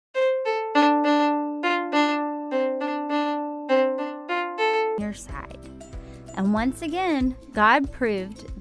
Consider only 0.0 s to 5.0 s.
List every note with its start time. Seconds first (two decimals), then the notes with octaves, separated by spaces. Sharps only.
0.15 C5
0.45 A4
0.75 D4
1.04 D4
1.63 F4
1.93 D4
2.52 C4
2.81 D4
3.10 D4
3.69 C4
3.98 D4
4.29 F4
4.58 A4